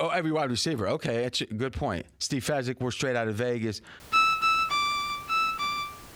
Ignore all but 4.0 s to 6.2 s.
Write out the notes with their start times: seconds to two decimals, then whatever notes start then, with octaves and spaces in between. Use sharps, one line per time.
4.13 E6
4.42 E6
4.70 D6
5.29 E6
5.59 D6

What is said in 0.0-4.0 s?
Oh, every wide receiver. Okay, that's a good point. Steve Fezzik, we're straight out of Vegas.